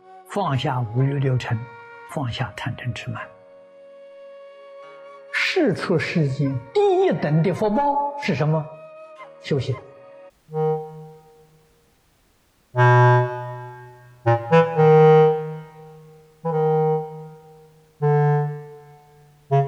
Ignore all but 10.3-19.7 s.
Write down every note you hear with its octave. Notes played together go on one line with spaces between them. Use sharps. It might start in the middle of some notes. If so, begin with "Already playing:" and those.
D#3
B2
A#2
E3
D#3
E3
D#3
D3
C#3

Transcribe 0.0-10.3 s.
放下五欲六尘，放下贪嗔痴慢。世出世间第一等的福报是什么？修行，